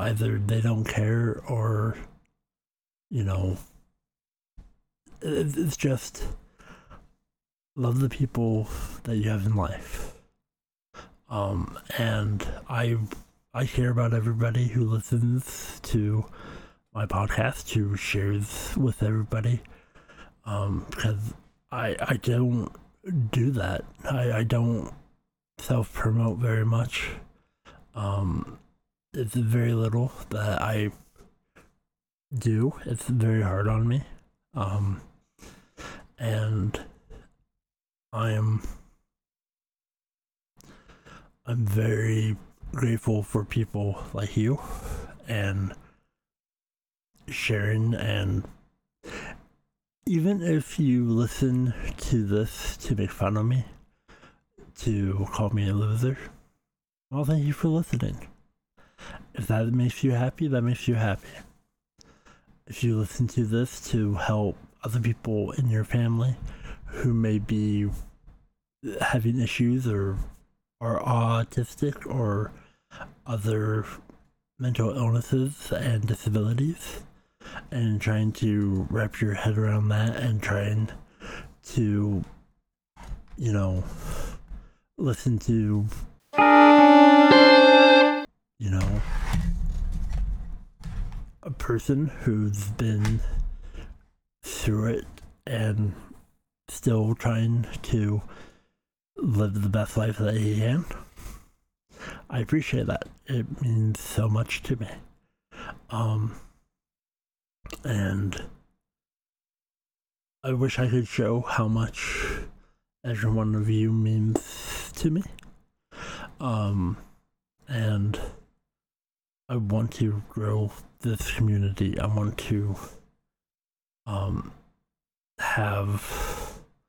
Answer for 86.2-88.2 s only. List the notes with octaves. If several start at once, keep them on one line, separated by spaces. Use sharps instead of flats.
D4 G#4 A#4
C#4
C5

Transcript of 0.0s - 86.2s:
either they don't care or, you know, it's just love the people that you have in life. Um, and I I care about everybody who listens to my podcast, who shares with everybody, um, because I I don't do that. I, I don't self promote very much. Um, it's very little that I do. It's very hard on me. Um, and I am I'm very grateful for people like you and Sharon and even if you listen to this to make fun of me, to call me a loser, well, thank you for listening. If that makes you happy, that makes you happy. If you listen to this to help other people in your family who may be having issues or are autistic or other mental illnesses and disabilities and trying to wrap your head around that and trying to you know listen to